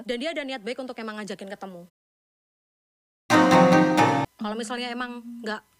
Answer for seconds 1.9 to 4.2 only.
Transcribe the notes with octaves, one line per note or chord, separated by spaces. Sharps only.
F#3 A#3 C4 D#4 F4 G4
D#3 F3 F#3 C4
D#4 G4
A#2 C#3 A#3 A4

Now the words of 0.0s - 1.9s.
Dan dia ada niat baik untuk emang ngajakin ketemu.